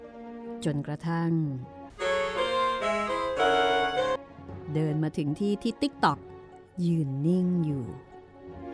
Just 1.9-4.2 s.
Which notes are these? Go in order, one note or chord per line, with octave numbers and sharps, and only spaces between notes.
F#3 G#4 A4 C#5
A#3 F4 C5
G#3 E5
E4 G#4 C5
D3 C#4 E4 A#4 F#5
G#2 C#3 C5